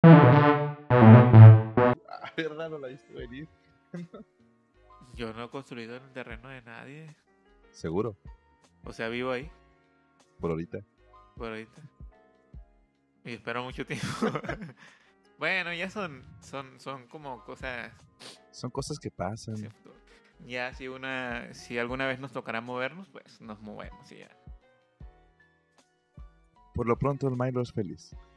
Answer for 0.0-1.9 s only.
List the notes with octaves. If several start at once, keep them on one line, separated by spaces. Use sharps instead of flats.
E3
D3
B2
D3
B2
A2
B2
A2
B2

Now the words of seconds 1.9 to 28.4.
Ah, es raro la viste venir. yo no he construido en el terreno de nadie. Seguro, O sea, vivo ahí, por ahorita. por ahorita. Y espero mucho tiempo. Bueno, ya son, son, son como cosas. Son cosas que pasan. sí, Ya si una, si alguna vez nos tocará movernos, pues nos movemos y ya. Por lo pronto el Milo es feliz.